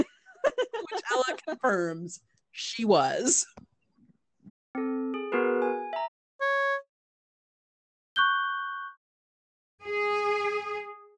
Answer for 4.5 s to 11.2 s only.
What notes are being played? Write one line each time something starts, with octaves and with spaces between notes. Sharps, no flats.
C4 A4
G#4
B3 F#4 G#4 A#4 B4
G#5
E5 A#5
C#5
C#6 F#6 G6 G7
G#4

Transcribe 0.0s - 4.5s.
Which Ella confirms she was.